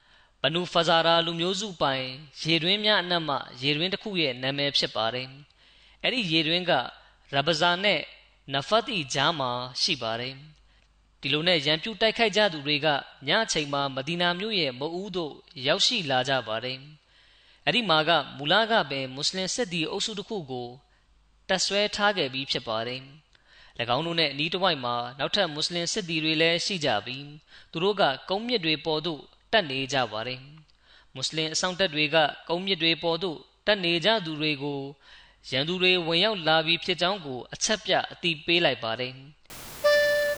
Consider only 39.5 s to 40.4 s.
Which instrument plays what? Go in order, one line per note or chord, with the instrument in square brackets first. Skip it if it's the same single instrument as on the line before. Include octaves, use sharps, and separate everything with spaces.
[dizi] D5